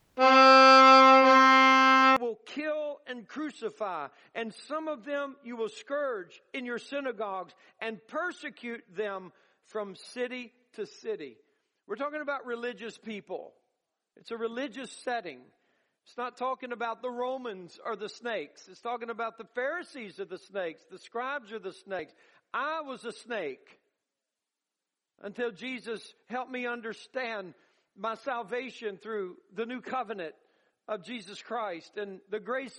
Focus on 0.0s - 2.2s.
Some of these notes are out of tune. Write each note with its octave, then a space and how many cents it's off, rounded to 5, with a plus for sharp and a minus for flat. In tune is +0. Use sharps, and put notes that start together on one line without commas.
C4 +20
C4 +15